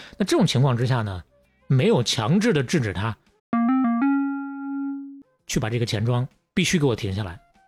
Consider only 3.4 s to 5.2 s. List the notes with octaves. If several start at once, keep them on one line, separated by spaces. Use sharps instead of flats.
A#3
C4
A#3
C#4